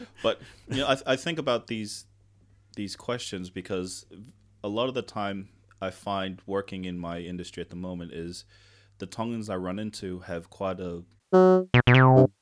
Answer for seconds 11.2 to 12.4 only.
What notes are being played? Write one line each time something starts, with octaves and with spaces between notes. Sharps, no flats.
F#3
B2
B2
C3
G2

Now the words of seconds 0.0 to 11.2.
but you know, I, I think about these these questions because a lot of the time I find working in my industry at the moment is the Tongans I run into have quite a